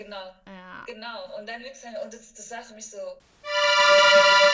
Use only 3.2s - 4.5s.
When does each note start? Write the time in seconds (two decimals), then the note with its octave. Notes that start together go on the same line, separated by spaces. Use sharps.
3.42 D5 B5 F6